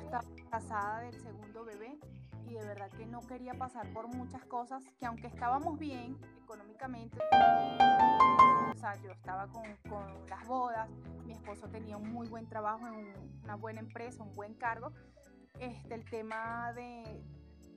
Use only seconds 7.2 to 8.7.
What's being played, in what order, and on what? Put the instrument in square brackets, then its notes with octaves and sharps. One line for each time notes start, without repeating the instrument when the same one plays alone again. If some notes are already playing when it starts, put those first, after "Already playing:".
Already playing: [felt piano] D#5
G5
F5
G5
A5
C6
C6